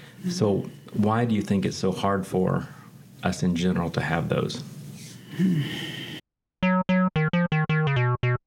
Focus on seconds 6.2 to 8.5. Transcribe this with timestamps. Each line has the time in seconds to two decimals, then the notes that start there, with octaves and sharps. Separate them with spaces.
6.63 F#3
6.89 F#3
7.16 D#3
7.33 F3
7.52 D#3
7.69 D#3
7.87 C#3
7.96 B2
8.23 B2